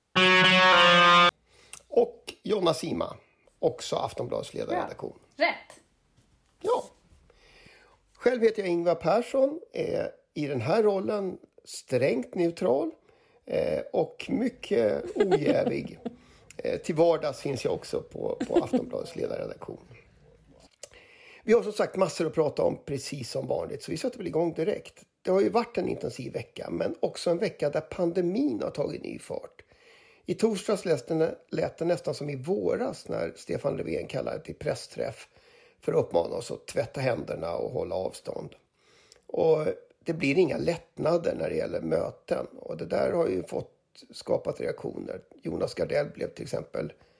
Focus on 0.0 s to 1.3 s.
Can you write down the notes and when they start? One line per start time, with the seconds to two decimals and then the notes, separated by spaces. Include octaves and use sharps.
0.16 F#3
0.44 F#3
0.72 F3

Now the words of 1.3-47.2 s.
Och Jonna Sima, också Aftonbladets ledarredaktion. Rätt. Ja. Själv heter jag Ingvar Persson, är i den här rollen strängt neutral eh, och mycket ojävig. eh, till vardags finns jag också på, på Aftonbladets ledarredaktion. Vi har som sagt massor att prata om precis som vanligt så vi sätter väl igång direkt. Det har ju varit en intensiv vecka men också en vecka där pandemin har tagit ny fart. I torsdags lät det, lät det nästan som i våras när Stefan Löfven kallade till pressträff för att uppmana oss att tvätta händerna och hålla avstånd. Och det blir inga lättnader när det gäller möten och det där har ju fått skapat reaktioner. Jonas Gardell blev till exempel